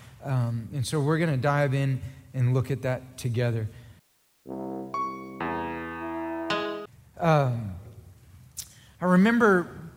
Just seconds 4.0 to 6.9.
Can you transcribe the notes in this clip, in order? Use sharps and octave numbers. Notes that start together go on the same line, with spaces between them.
C2
C2 C#6
E2
E4
G#3